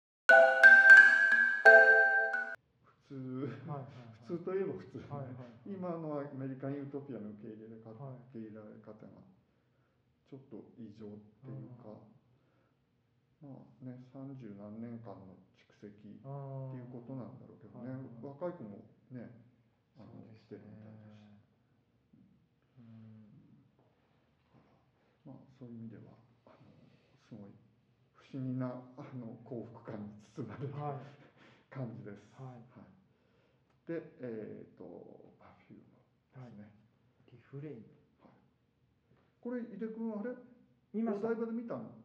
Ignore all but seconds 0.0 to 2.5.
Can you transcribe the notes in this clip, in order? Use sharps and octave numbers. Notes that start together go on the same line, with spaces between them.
C5 E5 G5 F#6
G6
G6
G#6
G#6
A4 C5 E5 G5 G6
F#6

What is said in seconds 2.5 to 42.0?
普通はい普通といえば普通、はいはい今のアメリカン・ユートピアの受け入れ方、はい。受け入れられ方がちょっと異常っていうか、まあね三十何年間の蓄積っていうことなんだろうけどね、はいはい。若い子もねあのそうです来てるみたいだし、うん。まあそういう意味ではあのすごい不思議なあの幸福感に包まれるは感じです。はい。で、えっ、とパフュームですね。い。リフレイン。これ井出君あれ？見ましたお台場で見たの？